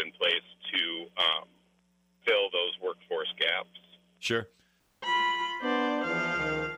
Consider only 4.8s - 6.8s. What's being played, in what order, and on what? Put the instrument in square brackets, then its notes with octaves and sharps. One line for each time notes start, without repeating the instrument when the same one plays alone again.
[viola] F4 B5
[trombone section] B3 D4 [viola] C5 D5
[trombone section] E2 [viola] F3 F5
[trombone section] C#2 D#3